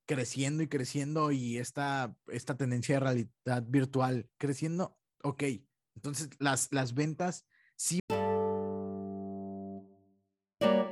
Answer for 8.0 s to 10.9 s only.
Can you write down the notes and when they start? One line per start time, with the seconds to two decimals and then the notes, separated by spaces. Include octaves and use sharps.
8.10 G2 G3 A4
10.61 G3 A#3 F#4 C#5 D5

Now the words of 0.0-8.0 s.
creciendo y creciendo y esta, esta tendencia de realidad virtual creciendo. Ok, entonces las, las ventas sí